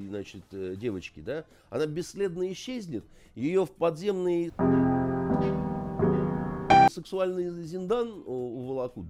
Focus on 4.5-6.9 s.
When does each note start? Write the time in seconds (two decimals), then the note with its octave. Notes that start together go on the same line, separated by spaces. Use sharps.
4.59 F2 C3 F3 G#3 C4
5.30 D#2 D#3 G3 B3
5.99 D#2 C#3 F#3 B3
6.70 C3 E3 G3 G5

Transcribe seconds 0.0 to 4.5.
значит, э, девочки, да? Она бесследно исчезнет, ее в подземный